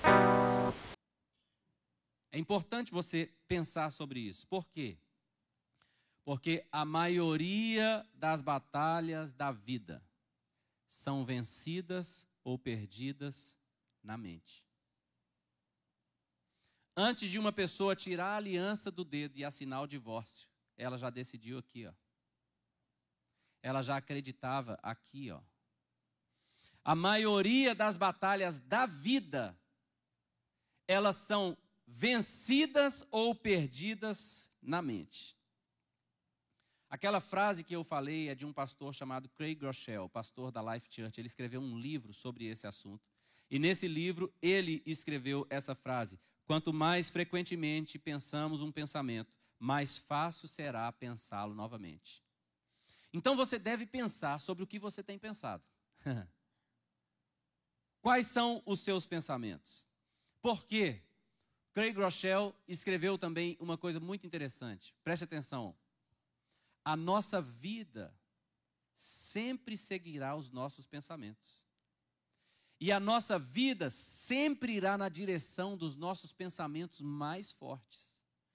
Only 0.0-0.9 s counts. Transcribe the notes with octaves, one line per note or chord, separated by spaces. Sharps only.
B2 G3 B3 D#4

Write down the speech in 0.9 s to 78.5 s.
É importante você pensar sobre isso. Por quê? Porque a maioria das batalhas da vida são vencidas ou perdidas na mente. Antes de uma pessoa tirar a aliança do dedo e assinar o divórcio, ela já decidiu aqui, ó ela já acreditava aqui, ó. A maioria das batalhas da vida, elas são vencidas ou perdidas na mente. Aquela frase que eu falei é de um pastor chamado Craig Groeschel, pastor da Life Church. Ele escreveu um livro sobre esse assunto. E nesse livro ele escreveu essa frase: Quanto mais frequentemente pensamos um pensamento, mais fácil será pensá-lo novamente. Então você deve pensar sobre o que você tem pensado. Quais são os seus pensamentos? Por quê? Craig Rochelle escreveu também uma coisa muito interessante. Preste atenção. A nossa vida sempre seguirá os nossos pensamentos. E a nossa vida sempre irá na direção dos nossos pensamentos mais fortes.